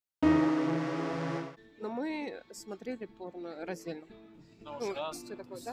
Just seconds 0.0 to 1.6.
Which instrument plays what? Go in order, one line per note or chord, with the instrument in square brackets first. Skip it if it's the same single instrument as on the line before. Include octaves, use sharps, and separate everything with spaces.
[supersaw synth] C#3 E3 [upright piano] D#4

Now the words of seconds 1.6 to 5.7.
Но мы смотрели порно раздельно. Ну, Ну, все такое, да.